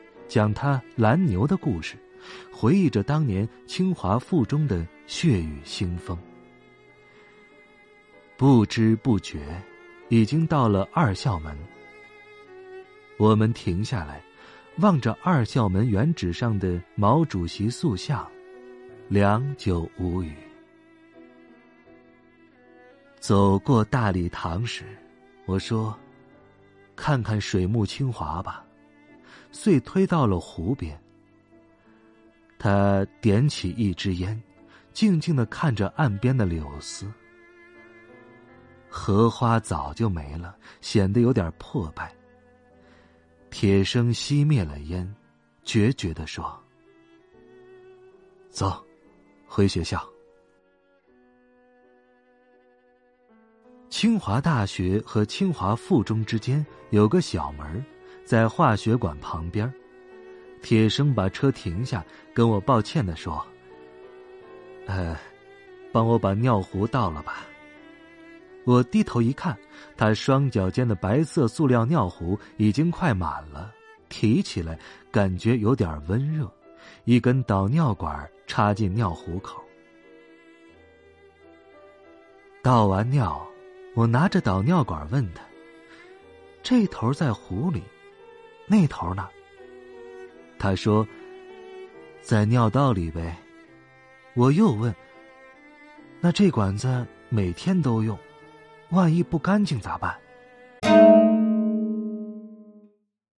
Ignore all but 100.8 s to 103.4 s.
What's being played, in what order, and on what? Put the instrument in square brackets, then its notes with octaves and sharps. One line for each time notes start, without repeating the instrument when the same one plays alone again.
[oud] G#3 A3 D#4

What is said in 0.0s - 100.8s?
讲他蓝牛的故事，回忆着当年清华附中的血雨腥风。不知不觉，已经到了二校门。我们停下来，望着二校门原址上的毛主席塑像，良久无语。走过大礼堂时，我说：“看看水木清华吧。”遂推到了湖边。他点起一支烟，静静的看着岸边的柳丝。荷花早就没了，显得有点破败。铁生熄灭了烟，决绝的说：“走，回学校。”清华大学和清华附中之间有个小门，在化学馆旁边。铁生把车停下，跟我抱歉的说：“呃，帮我把尿壶倒了吧。”我低头一看，他双脚间的白色塑料尿壶已经快满了，提起来感觉有点温热，一根导尿管插进尿壶口，倒完尿。我拿着导尿管问他：“这头在壶里，那头呢？”他说：“在尿道里呗。”我又问：“那这管子每天都用，万一不干净咋办？”